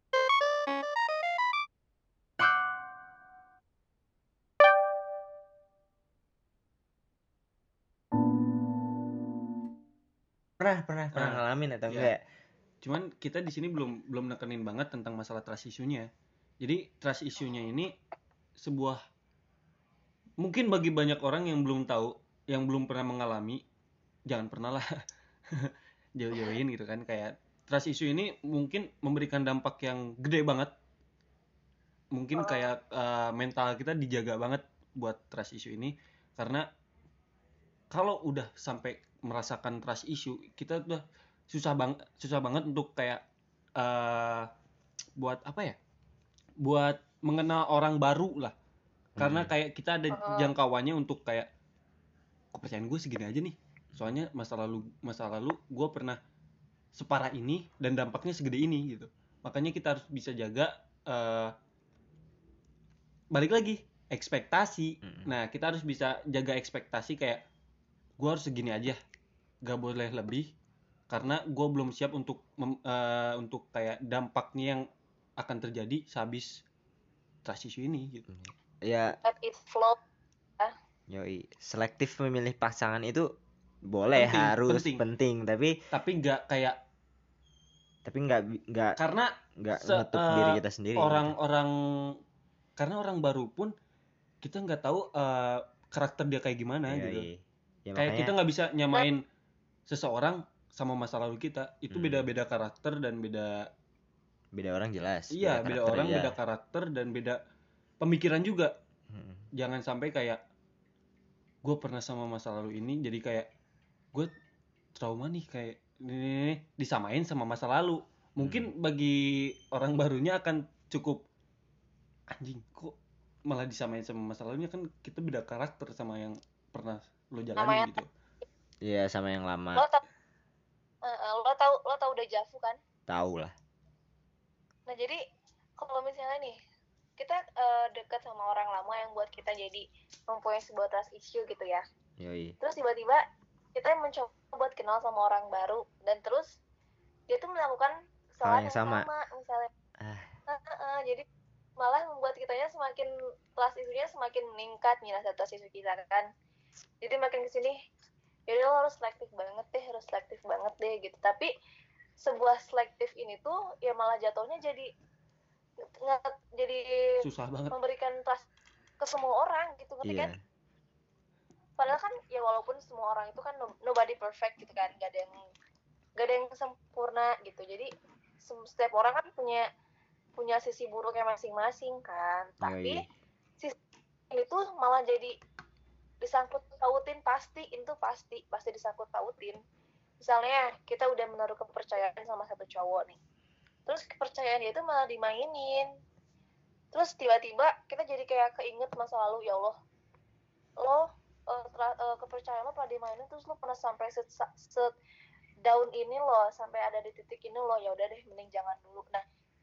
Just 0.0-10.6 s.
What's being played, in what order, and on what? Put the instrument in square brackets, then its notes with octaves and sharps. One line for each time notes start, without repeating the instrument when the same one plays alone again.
[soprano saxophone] C5
C#6
D5
C#4
D5
A#5
D#5
F5
B5
D6
[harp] F#5 C6 D6 E6 F#6 G6
[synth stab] D5 G5
[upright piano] A#2 B3 D4 A5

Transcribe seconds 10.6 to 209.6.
pernah pernah pernah Ah, ngalamin atau iya. enggak? Cuman kita di sini belum belum nekenin banget tentang masalah trust issue-nya. Jadi trust issue-nya ini sebuah mungkin bagi banyak orang yang belum tahu yang belum pernah mengalami jangan pernah lah. Jauh-jauhin gitu kan kayak trust issue ini mungkin memberikan dampak yang gede banget. Mungkin kayak eh, mental kita dijaga banget buat trust issue ini. Karena kalau udah sampai merasakan trust issue kita udah susah bang susah banget untuk kayak eh buat apa ya? Buat mengenal orang baru lah. Karena Hmm. kayak kita ada Oh. jangkauannya untuk kayak kepercayaan gue segini aja nih? Soalnya masa lalu masa lalu gue pernah separah ini dan dampaknya segede ini gitu. Makanya kita harus bisa jaga eh balik lagi ekspektasi. Mm-mm. nah kita harus bisa jaga ekspektasi kayak gue harus segini aja gak boleh lebih karena gue belum siap untuk mem- eh, untuk kayak dampaknya yang akan terjadi sehabis trust issue ini gitu. Ya. Let it flow. Yoi. Selektif memilih pasangan itu boleh Penting, harus penting. penting, tapi tapi nggak kayak tapi nggak nggak karena nggak menutup eh, diri kita sendiri gitu. orang-orang karena orang baru pun kita nggak tahu eh, karakter dia kayak gimana Yoi. gitu Ya, kayak makanya- kita nggak bisa nyamain seseorang sama masa lalu kita itu Hmm. beda-beda karakter dan beda beda orang jelas iya beda karakter orang aja. beda karakter dan beda pemikiran juga Mm-mm. jangan sampai kayak gue pernah sama masa lalu ini jadi kayak gue trauma nih kayak ini disamain sama masa lalu. Mungkin Hmm. bagi orang barunya akan cukup anjing kok malah disamain sama masa lalunya? Kan kita beda karakter sama yang pernah lo jalani gitu. Iya sama yang lo lama tau Eh, lo tau lo tau udah Javu kan? Tahu lah. Nah jadi kalau misalnya nih kita eh, dekat sama orang lama yang buat kita jadi mempunyai sebuah trust issue gitu ya. yoi. Terus tiba-tiba kita mencoba buat kenal sama orang baru dan terus dia tuh melakukan kesalahan yang yang, sama. sama. misalnya. Ah. Heeh, jadi malah membuat kitanya semakin trust issue-nya semakin meningkat nih rasa trust issue kita kan. Jadi makin ke sini jadi lo harus selektif banget deh, harus selektif banget deh gitu. Tapi sebuah selektif ini tuh ya malah jatuhnya jadi nggak jadi susah banget memberikan trust ke semua orang gitu ngerti iya kan padahal kan ya walaupun semua orang itu kan no- nobody perfect gitu kan gak ada yang gak ada yang sempurna gitu. Jadi setiap orang kan punya punya sisi buruknya masing-masing kan. Tapi Yoi. sisi ini tuh malah jadi disangkut pautin pasti itu pasti pasti disangkut pautin misalnya kita udah menaruh kepercayaan sama satu cowok nih. Terus kepercayaan dia itu malah dimainin. Terus tiba-tiba kita jadi kayak keinget masa lalu ya Allah lo tra- eh, kepercayaan lo pernah dimainin terus lo pernah sampai set, set down ini lo sampai ada di titik ini lo ya udah deh mending jangan dulu. Nah